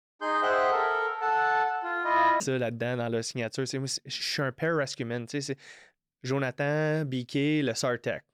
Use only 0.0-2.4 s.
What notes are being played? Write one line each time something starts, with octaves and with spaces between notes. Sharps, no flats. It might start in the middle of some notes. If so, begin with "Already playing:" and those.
D#4 G#4 C6 G6
G#4 C5 E5 F#5 G5 F#6
A4 A#4
A4 F#5 A5
F4
E4 F4 D#5